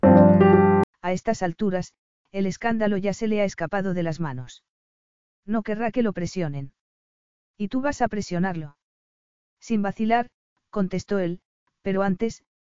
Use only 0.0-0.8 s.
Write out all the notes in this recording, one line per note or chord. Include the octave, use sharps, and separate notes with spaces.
G2 F3 C4
D4
G4
G4